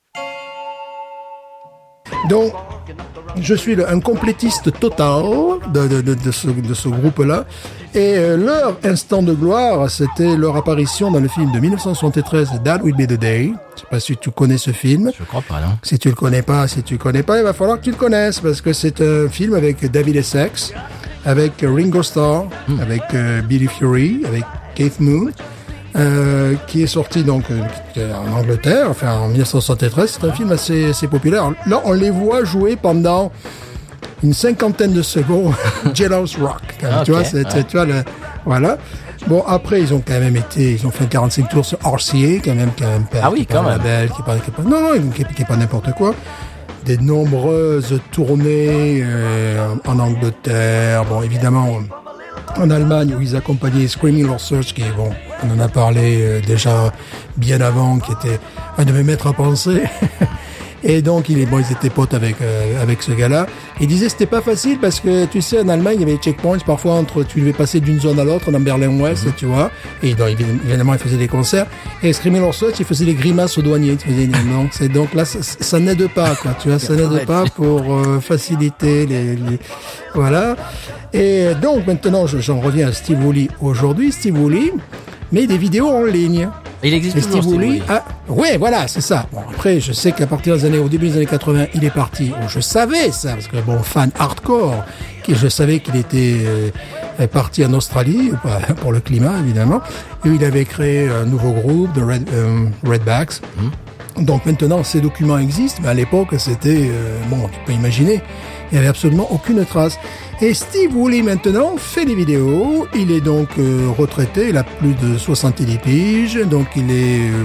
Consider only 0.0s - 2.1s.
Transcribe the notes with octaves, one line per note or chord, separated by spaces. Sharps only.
C#4 F5 A5